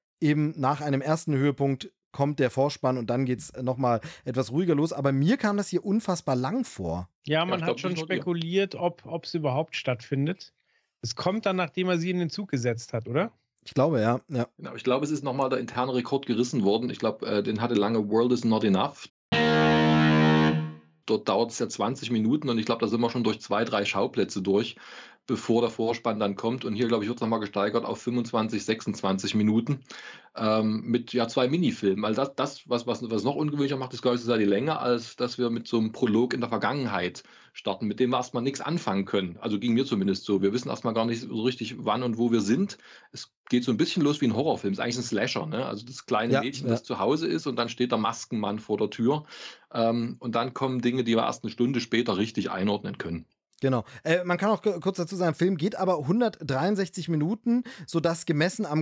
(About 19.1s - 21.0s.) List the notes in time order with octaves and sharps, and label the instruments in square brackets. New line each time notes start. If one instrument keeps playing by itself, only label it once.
[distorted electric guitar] D#3 A#3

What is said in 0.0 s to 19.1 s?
eben nach einem ersten Höhepunkt kommt der Vorspann und dann geht's noch mal etwas ruhiger los. Aber mir kam das hier unfassbar lang vor. Ja, man ja, hat schon spekuliert, ob es überhaupt stattfindet. Es kommt dann, nachdem er sie in den Zug gesetzt hat, oder? Ich glaube, ja. ja. Genau, ich glaube, es ist nochmal der interne Rekord gerissen worden. Ich glaube, äh, den hatte lange World is not enough.